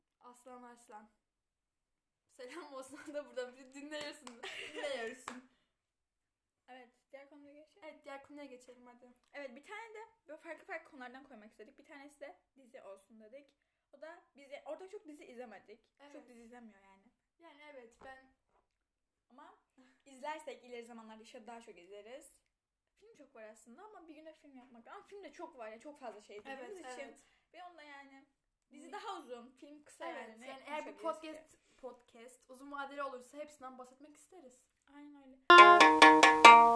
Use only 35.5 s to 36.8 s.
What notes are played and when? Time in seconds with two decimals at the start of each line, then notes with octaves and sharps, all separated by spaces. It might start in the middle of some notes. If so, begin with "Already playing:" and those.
Already playing: F4
35.58 G#3
35.80 D#3
36.02 D#3
36.23 D#3
36.45 A#3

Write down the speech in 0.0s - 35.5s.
Aslan Arslan. Selam olsun da burada bizi dinliyorsun. Dinliyorsun. Evet diğer konuya geçelim. Evet diğer konuya geçelim hadi. Evet bir tane de böyle farklı farklı konulardan koymak istedik. Bir tanesi de dizi olsun dedik. O da bizi orada çok dizi izlemedik. Evet. Çok dizi izlemiyor yani. Yani evet ben Ama izlersek ileri zamanlarda işte daha çok izleriz. Film çok var aslında ama bir güne film yapmak. Ama film de çok var ya çok fazla şey izlediğimiz evet için. evet. Ve onda yani dizi daha uzun, film kısa Evet yani. yani, eğer bu konuşabiliriz ki? podcast podcast uzun vadeli olursa hepsinden bahsetmek isteriz. Aynen öyle.